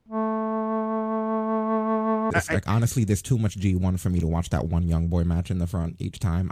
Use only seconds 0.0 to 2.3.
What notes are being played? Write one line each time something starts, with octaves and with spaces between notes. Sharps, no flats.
A3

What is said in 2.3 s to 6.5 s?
It's I- I- like honestly, there's too much G1 for me to watch that one young boy match in the front each time.